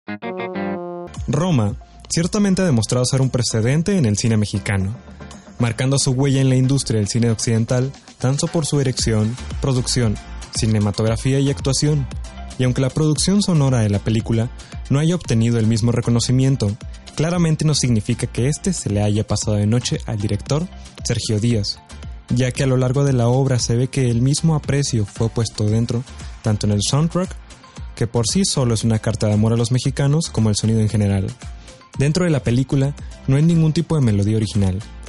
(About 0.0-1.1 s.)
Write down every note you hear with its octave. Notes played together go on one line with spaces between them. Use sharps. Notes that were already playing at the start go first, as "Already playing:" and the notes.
G#2 G#3
A#2 F#3 A#3
A#2 A#3
G2 F3 G3